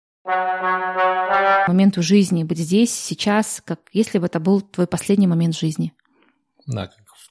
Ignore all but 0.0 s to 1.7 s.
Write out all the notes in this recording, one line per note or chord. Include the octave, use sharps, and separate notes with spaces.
F#3
F#3
F#3
G3